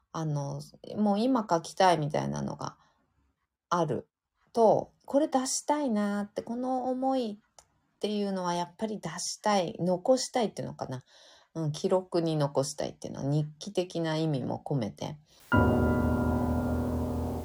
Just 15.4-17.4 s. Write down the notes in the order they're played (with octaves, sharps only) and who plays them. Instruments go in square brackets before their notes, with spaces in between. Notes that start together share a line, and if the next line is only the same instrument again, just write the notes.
[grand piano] E1 A1 D#2 B2 B5 F6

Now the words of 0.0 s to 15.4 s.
あの、もう今書きたいみたいなのがある。と、これ出したいなって、この思いっていうのはやっぱり出したい、残したいっていうのかな。うん、記録に残したいっていうのは日記的な意味も込めて、